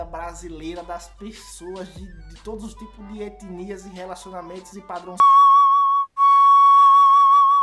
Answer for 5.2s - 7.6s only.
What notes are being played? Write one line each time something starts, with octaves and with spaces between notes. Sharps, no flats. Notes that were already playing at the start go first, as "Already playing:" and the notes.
Already playing: C#6
C#6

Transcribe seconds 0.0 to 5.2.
brasileira, das pessoas, de, de todos os tipos de etnias e relacionamentos e padrões